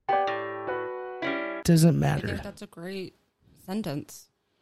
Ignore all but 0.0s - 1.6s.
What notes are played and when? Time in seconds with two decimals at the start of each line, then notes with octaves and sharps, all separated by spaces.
0.09 B3 G4 D5 G5 D6
0.27 A2
0.67 F#4 B4 F#5
1.22 G3 C#4 E4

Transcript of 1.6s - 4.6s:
doesn't I matter. think that's a great sentence.